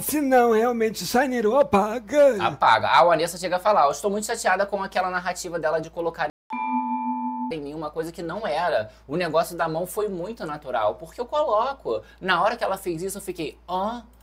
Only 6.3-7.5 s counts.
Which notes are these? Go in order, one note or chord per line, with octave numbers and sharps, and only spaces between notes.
B3 A5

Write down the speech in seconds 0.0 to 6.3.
Senão, realmente, Shineiro apaga. Apaga. A Vanessa chega a falar: Eu estou muito chateada com aquela narrativa dela de colocar